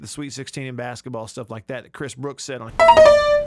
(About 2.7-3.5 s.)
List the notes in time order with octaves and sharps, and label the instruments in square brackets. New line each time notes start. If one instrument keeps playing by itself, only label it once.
[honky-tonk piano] E5
A#5
D#5
D5